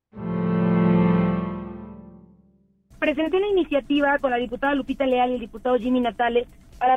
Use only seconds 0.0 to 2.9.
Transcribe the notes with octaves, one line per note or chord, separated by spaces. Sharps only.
C#2 A2 F3 G3 A3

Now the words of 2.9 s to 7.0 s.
presenté una iniciativa con la diputada Lupita Leal y el diputado Jimmy Natale para